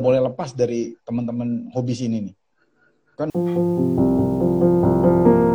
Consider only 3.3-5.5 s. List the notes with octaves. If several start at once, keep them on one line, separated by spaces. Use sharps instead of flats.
F3
F3
C3
C2
C2
F3
F3
C2
F3
A#3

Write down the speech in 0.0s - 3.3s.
boleh lepas dari teman-teman hobi sini nih? kan